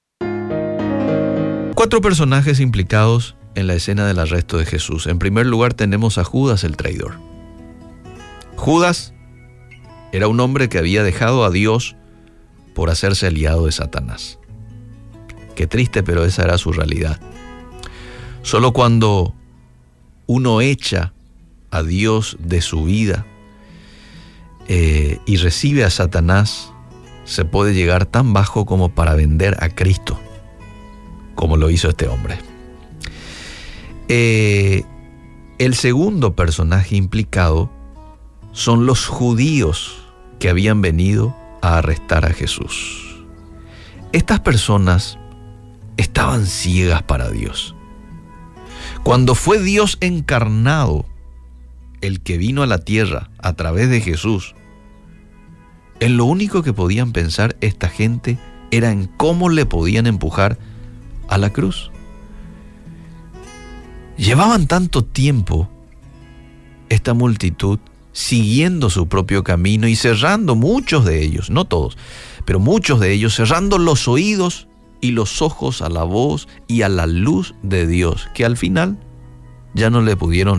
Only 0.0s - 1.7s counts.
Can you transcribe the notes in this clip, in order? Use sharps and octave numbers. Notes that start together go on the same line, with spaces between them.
G#2 F4
D#3 D#4
G#2 D#4
C#4
C4
D#3 C#4
D#3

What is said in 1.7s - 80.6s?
cuatro personajes implicados en la escena del arresto de Jesús. En primer lugar tenemos a Judas el traidor. Judas era un hombre que había dejado a Dios por hacerse aliado de Satanás. Qué triste, pero esa era su realidad. Solo cuando uno echa a Dios de su vida eh, y recibe a Satanás, se puede llegar tan bajo como para vender a Cristo, como lo hizo este hombre. Eh, el segundo personaje implicado son los judíos que habían venido a arrestar a Jesús. Estas personas estaban ciegas para Dios. Cuando fue Dios encarnado, el que vino a la tierra a través de Jesús, en lo único que podían pensar esta gente era en cómo le podían empujar a la cruz. Llevaban tanto tiempo esta multitud siguiendo su propio camino y cerrando muchos de ellos, no todos, pero muchos de ellos, cerrando los oídos y los ojos a la voz y a la luz de Dios, que al final ya no le pudieron